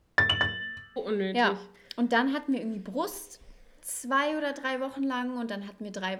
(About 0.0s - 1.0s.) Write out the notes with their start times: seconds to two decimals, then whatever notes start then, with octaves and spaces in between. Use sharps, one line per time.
0.18 A6
0.29 F#7
0.41 A6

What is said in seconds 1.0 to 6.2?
unnötig. Ja. Und dann hatten wir irgendwie Brust zwei oder drei Wochen lang und dann hatten wir drei